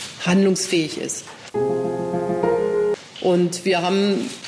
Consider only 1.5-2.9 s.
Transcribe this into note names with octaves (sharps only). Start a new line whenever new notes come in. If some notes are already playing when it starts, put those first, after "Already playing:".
C3 G#4
F3
F3
F3
F3
F3
F3 A#4
G#3
G#3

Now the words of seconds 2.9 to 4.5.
Und wir haben